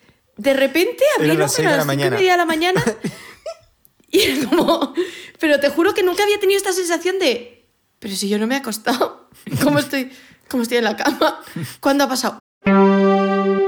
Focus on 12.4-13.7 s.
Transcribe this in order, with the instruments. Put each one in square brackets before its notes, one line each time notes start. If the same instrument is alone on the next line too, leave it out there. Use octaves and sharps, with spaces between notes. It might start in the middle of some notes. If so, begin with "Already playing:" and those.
[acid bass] G3 [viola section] G4